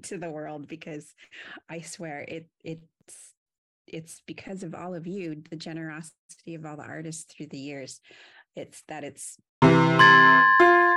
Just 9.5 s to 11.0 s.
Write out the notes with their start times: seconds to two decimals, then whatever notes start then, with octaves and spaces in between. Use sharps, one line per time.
9.62 C3 E3
9.99 C6 G#6 A6
10.60 F4